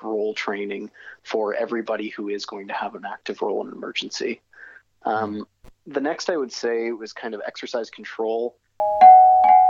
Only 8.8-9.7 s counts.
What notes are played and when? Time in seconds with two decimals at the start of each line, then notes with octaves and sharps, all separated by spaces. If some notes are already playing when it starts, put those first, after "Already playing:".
Already playing: D#5 G#5
9.01 F#5
9.44 G#5
9.49 F#5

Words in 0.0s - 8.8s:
role training for everybody who is going to have an active role in an emergency. Um, the next I would say was kind of exercise control